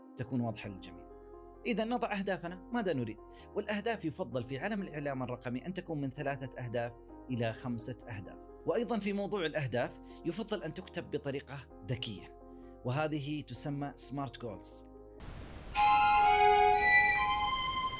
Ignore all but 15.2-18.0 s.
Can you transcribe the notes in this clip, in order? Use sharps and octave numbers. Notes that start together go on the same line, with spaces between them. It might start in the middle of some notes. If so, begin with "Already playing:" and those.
G#5 C6 E6 F6
G#4 F#5
B6 D7
C6